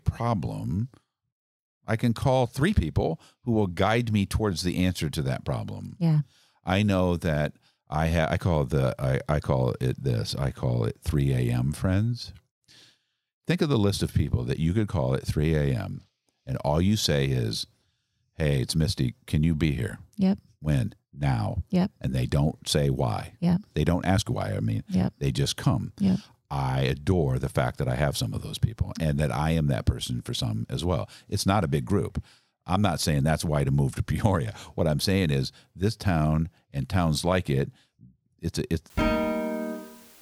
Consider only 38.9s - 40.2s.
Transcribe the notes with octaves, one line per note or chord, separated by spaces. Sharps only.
G3 A3 A#3 D#4 A#4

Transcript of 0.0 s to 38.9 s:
problem, I can call three people who will guide me towards the answer to that problem. Yeah. I know that I have. I call the. I, I call it this. I call it 3 a.m. friends. Think of the list of people that you could call at 3 a.m. and all you say is, "Hey, it's Misty. Can you be here? Yep. When? Now?" Yep. And they don't say why. Yep. They don't ask why. I mean, Yep. they just come. Yep. I adore the fact that I have some of those people and that I am that person for some as well. It's not a big group. I'm not saying that's why to move to Peoria. What I'm saying is this town and towns like it, it's a, it's